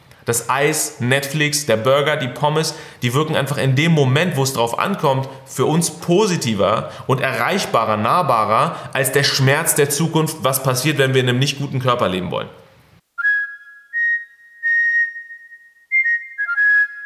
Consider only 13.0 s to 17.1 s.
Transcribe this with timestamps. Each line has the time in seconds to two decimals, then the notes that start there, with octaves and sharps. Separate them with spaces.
13.18 F6
13.23 G#6
13.94 A#6
14.64 A#6
15.92 C7
16.04 A#6
16.38 G#6
16.47 F6
16.56 G#6